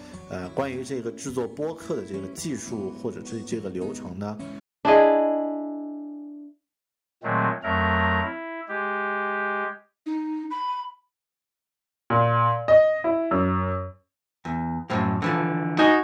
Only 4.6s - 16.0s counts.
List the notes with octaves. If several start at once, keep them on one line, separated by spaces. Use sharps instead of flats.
D4 E4 G#4 D#5
A#2 D#3 F#3 G#3 A3 C4
F2 F#3 A3 A#4 A#5
E4
G#3 G4
D#4
B5
A#2
D#5
E4
F#2
E2
F#2 A2 F3
D3 E3 F3
D#4 F#4 G#5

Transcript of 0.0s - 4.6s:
呃，关于这个制作播客的这个技术或者这这个流程呢，